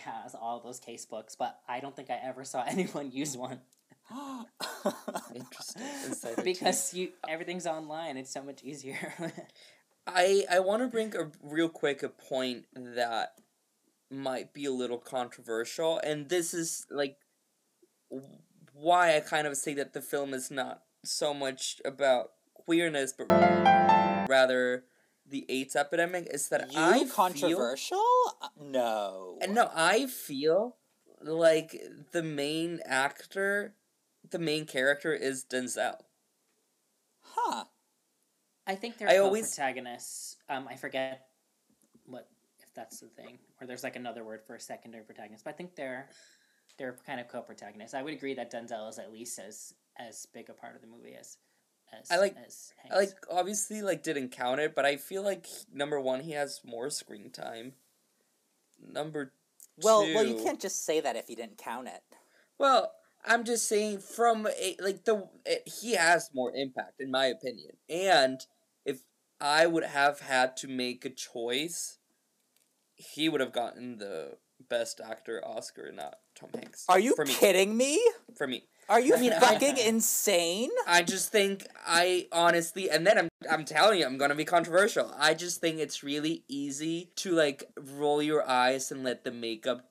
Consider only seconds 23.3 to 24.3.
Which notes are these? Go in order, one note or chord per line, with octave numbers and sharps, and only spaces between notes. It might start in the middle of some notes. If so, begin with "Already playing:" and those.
Already playing: G2 F3 A3 E5
F5
G5
A5